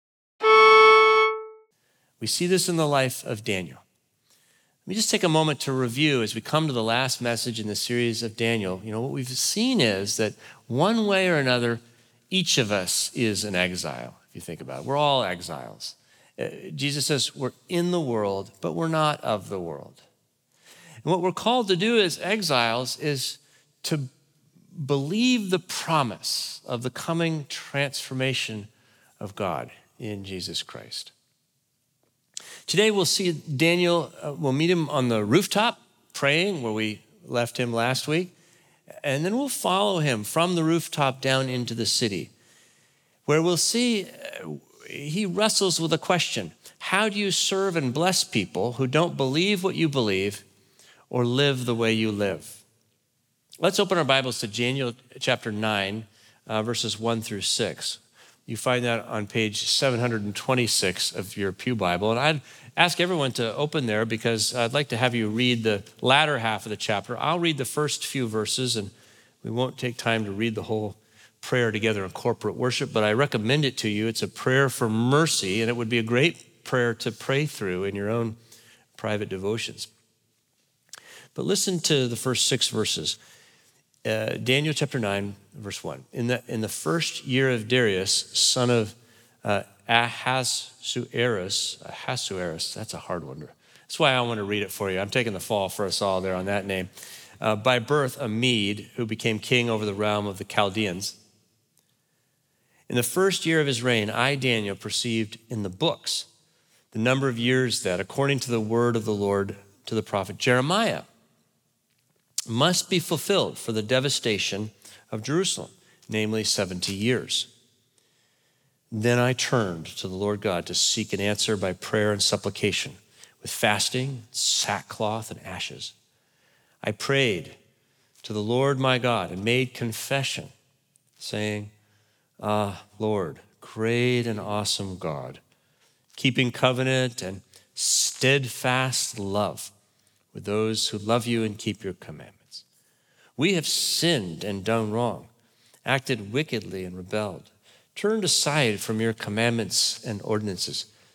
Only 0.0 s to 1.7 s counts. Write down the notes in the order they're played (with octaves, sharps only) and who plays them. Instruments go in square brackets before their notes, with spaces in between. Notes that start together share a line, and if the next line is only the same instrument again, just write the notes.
[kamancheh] A4 C#6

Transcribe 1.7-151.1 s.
We see this in the life of Daniel. Let me just take a moment to review as we come to the last message in the series of Daniel. You know, what we've seen is that one way or another, each of us is an exile, if you think about it. We're all exiles. Uh, Jesus says we're in the world, but we're not of the world. And what we're called to do as exiles is to believe the promise of the coming transformation of God in Jesus Christ. Today we'll see Daniel, uh, we'll meet him on the rooftop praying where we left him last week, and then we'll follow him from the rooftop down into the city, where we'll see uh, he wrestles with a question How do you serve and bless people who don't believe what you believe or live the way you live? Let's open our Bibles to Daniel chapter 9, uh, verses 1 through 6. You find that on page 726 of your Pew Bible. And I'd ask everyone to open there because I'd like to have you read the latter half of the chapter. I'll read the first few verses, and we won't take time to read the whole prayer together in corporate worship, but I recommend it to you. It's a prayer for mercy, and it would be a great prayer to pray through in your own private devotions. But listen to the first six verses. Uh, Daniel chapter 9, verse 1. In the, in the first year of Darius, son of uh, Ahasuerus, Ahasuerus, that's a hard one. That's why I want to read it for you. I'm taking the fall for us all there on that name. Uh, by birth, a Mede who became king over the realm of the Chaldeans. In the first year of his reign, I, Daniel, perceived in the books the number of years that, according to the word of the Lord to the prophet Jeremiah, must be fulfilled for the devastation of Jerusalem, namely 70 years. Then I turned to the Lord God to seek an answer by prayer and supplication, with fasting, sackcloth, and ashes. I prayed to the Lord my God and made confession, saying, Ah, Lord, great and awesome God, keeping covenant and steadfast love with those who love you and keep your commandments. We have sinned and done wrong, acted wickedly and rebelled, turned aside from your commandments and ordinances.